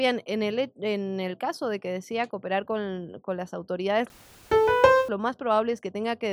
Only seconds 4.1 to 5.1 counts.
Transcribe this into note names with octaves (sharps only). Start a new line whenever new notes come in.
A4
B4
C5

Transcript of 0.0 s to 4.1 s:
bien, en el, en el caso de que decía cooperar con, con, las autoridades,